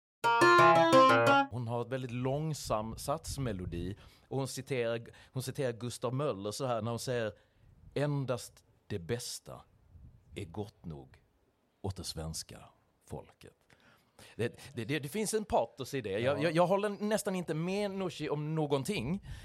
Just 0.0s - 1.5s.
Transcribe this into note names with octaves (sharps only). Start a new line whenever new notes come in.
A#3
F4
E3
E4
C4
A#2
C#4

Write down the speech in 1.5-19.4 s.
Hon har ett väldigt långsam satsmelodi och hon citerar, hon citerar Gustav Möller så här när hon säger endast det bästa är gott nog åt det svenska folket. Det, det, det, det, finns en patos i det. Jag, ja. jag, jag, håller nästan inte med Nooshi om någonting.